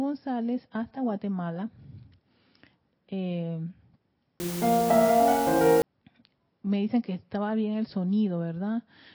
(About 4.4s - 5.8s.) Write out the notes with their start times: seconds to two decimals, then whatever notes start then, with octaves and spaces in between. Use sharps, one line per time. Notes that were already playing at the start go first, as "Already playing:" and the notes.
Already playing: F3
4.62 A#3 F5
4.90 A#3 E5
5.08 F5
5.19 C#4
5.28 F#5
5.47 E3 C5
5.61 A#4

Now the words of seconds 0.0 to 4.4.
González, hasta Guatemala. Eh,